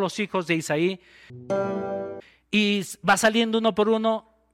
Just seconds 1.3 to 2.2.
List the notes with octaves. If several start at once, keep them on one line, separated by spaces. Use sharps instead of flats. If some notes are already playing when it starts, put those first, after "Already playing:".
Already playing: B2
G3
A3 E4 G4 B4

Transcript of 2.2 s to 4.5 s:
y va saliendo uno por uno